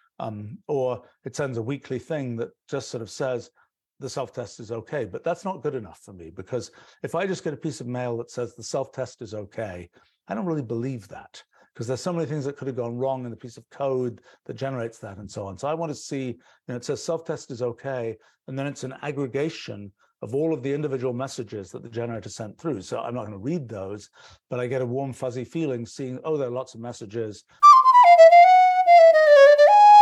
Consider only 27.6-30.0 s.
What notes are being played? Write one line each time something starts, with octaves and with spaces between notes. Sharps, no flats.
D6
C6
C6
B5
F5
E5
F5
F#5
F5
E5
D#5
D5
C#5
D5
D5
G#5